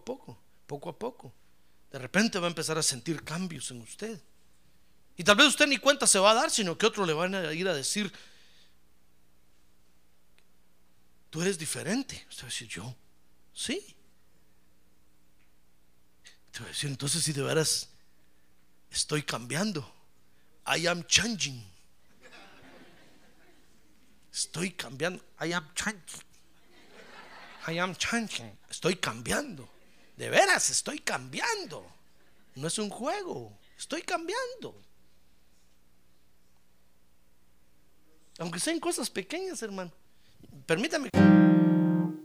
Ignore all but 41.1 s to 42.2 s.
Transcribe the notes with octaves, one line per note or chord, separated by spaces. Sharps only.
D#3 F3 G3 G4